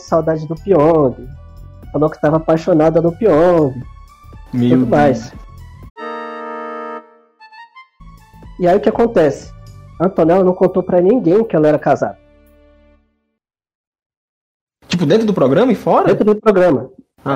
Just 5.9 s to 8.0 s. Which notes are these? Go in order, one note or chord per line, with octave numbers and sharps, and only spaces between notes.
A#3 D#4 A4 A#5
A5
A5
A#5
C6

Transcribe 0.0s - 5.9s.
saudade do Pyong. Falou que estava apaixonada no Pyong. Meu tudo Deus. mais.